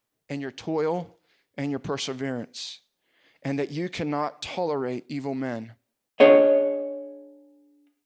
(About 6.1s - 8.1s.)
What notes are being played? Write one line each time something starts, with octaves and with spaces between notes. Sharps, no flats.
D4 G#4 C#5 D#5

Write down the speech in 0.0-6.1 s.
and your toil and your perseverance, and that you cannot tolerate evil men.